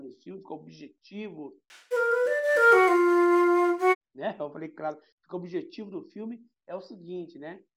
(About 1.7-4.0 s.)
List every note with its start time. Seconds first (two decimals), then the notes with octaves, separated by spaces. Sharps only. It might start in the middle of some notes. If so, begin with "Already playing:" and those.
1.91 B4
1.96 A#4
2.12 B4
2.27 D5
2.42 D5
2.57 A#4
2.72 F#4
2.88 F4
3.79 F#4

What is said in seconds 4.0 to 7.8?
né? Eu falei claro, o objetivo do filme é o seguinte, né?